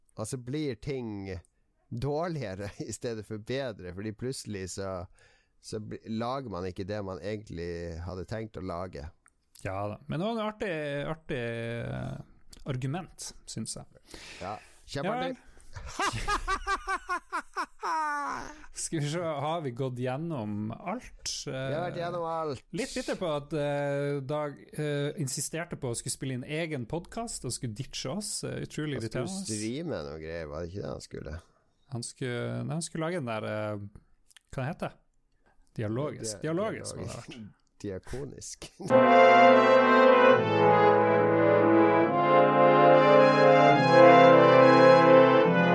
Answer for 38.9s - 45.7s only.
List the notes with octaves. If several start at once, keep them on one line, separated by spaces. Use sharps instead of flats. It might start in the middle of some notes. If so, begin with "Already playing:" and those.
Already playing: B2 A3 C4
F5
E5
C5
B4
A2 E3 G#3 A4
G#4
E4
D4
E4
D3 G#3 C4 F4
F4
D5
G#5
F5
C3 E3 A3 C4 G#5
F5
D5
G#5
A4
C3 F3 G#3 D4 B4